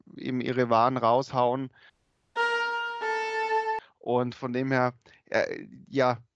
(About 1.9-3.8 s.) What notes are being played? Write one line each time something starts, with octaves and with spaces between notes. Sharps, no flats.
A#4
A4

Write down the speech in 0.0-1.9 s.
eben ihre Waren raushauen